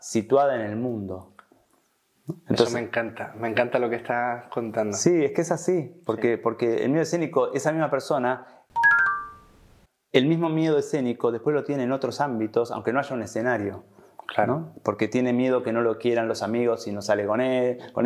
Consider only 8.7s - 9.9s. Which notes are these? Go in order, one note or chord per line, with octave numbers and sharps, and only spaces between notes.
A#5
G#6
F6
G6
D6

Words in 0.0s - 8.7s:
situada en el mundo. Entonces, Eso me encanta, me encanta lo que estás contando. Sí, es que es así, porque, porque el miedo escénico, esa misma persona,